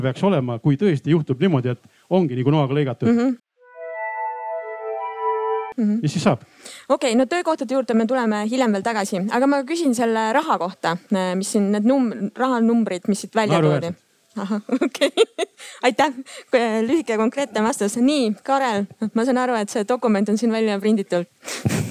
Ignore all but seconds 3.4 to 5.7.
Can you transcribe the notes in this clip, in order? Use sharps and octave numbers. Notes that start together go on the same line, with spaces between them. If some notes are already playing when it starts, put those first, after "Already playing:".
B4
E5
A5
B4
B4
E5
A4
G5
B5
A4
A4
G5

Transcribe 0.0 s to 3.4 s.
peaks olema, kui tõesti juhtub niimoodi, et ongi nagu noaga lõigatud mm.